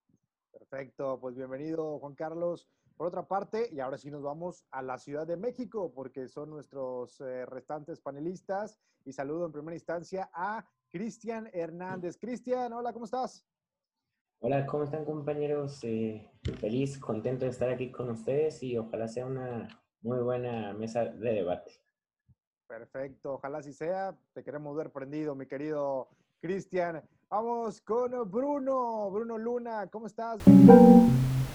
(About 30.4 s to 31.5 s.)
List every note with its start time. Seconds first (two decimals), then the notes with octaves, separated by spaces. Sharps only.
30.47 C3 F#3 G3 C#4
30.67 F#3 A#3 B3 A#4 B4 G5
31.08 C3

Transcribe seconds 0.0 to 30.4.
Perfecto, pues bienvenido Juan Carlos. Por otra parte, y ahora sí nos vamos a la Ciudad de México, porque son nuestros eh, restantes panelistas. Y saludo en primera instancia a Cristian Hernández. Cristian, hola, ¿cómo estás? Hola, ¿cómo están compañeros? Eh, feliz, contento de estar aquí con ustedes y ojalá sea una muy buena mesa de debate. Perfecto, ojalá así sea. Te queremos ver prendido, mi querido Cristian. Vamos con Bruno, Bruno Luna, ¿cómo estás?